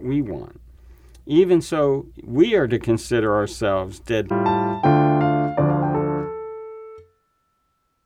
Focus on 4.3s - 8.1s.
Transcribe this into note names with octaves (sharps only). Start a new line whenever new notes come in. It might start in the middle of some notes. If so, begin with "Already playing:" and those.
Already playing: A2 G3 F4
A5
D2 D3 A3 D4 F4 G5
F5
D2 D3 F3 D4 D5
F5
G5
A4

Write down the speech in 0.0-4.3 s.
we want. Even so, we are to consider ourselves dead